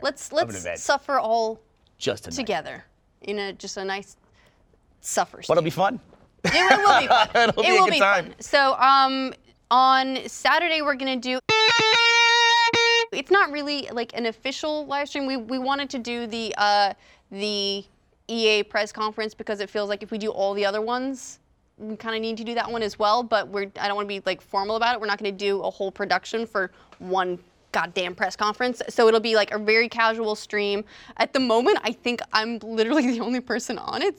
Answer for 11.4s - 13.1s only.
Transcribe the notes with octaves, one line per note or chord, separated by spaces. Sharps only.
A4
A#4
A4
A#4
A#4